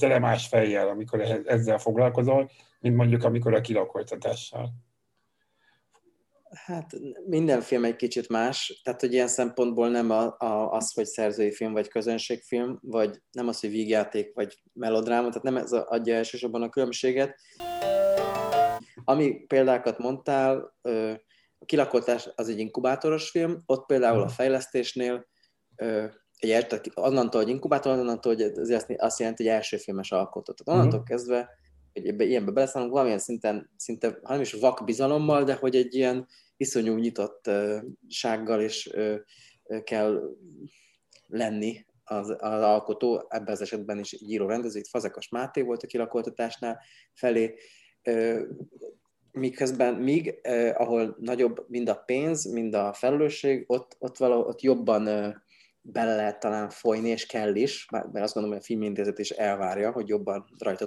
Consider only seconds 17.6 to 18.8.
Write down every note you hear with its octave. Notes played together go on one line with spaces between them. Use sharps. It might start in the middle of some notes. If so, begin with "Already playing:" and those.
Already playing: F4
G3
A2 G4
E5
A2 F5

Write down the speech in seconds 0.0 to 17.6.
tele más fejjel, amikor ezzel foglalkozol, mint mondjuk amikor a kilakoltatással. Hát minden film egy kicsit más, tehát hogy ilyen szempontból nem a, a, az, hogy szerzői film vagy közönségfilm, vagy nem az, hogy vígjáték vagy melodráma, tehát nem ez adja elsősorban a különbséget.